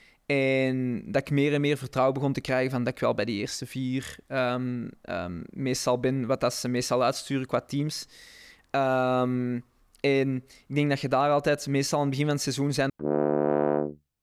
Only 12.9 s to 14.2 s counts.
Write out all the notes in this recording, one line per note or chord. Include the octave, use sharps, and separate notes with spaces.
D2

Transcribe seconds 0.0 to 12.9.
En dat ik meer en meer vertrouwen begon te krijgen van dat ik wel bij die eerste vier um, um, meestal ben, wat dat ze meestal uitsturen qua teams. En ik denk dat je daar altijd, meestal aan het begin van het seizoen zijn